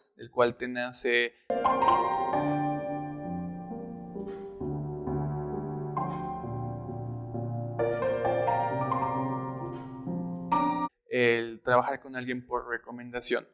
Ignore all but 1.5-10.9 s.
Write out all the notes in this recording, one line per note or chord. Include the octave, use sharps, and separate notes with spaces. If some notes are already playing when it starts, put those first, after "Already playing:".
Already playing: A#3 A#4 C5 D5 F5
G5 C6
A#5
F4 G5 C6
D3 D5 G5
D3
F2
A#3
G3
D2
D2
G3
F3 G5 C6
A#2
A#2
A#2
F4 A#4 D5
C5
F4 D5 G5
F5 A#5
C3
D6
C6
A#5 D6
C3
F4
F3
D4 A#5 D6